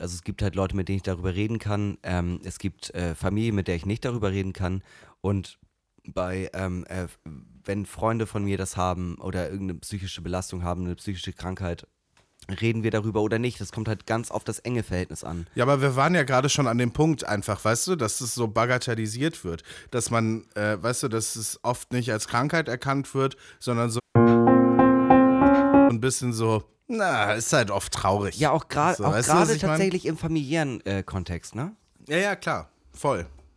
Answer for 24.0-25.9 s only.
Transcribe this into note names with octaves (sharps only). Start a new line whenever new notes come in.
A#2
C4
C4
C4
C#4
C#4